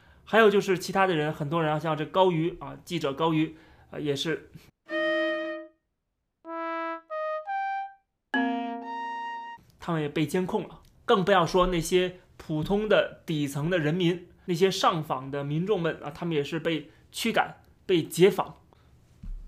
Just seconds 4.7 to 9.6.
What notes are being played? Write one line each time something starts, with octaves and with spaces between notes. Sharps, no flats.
E4 D#5
E4
D#5
G5
A#3 C4
A#5